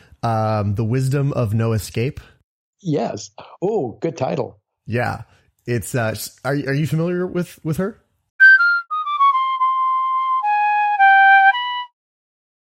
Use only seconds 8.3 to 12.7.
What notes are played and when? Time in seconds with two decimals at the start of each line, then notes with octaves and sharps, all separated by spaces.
8.40 G6
8.58 F6
8.90 D#6
9.05 D6
9.19 C#6
9.33 C6
9.59 C6
10.42 G#5
10.98 G5
11.52 B5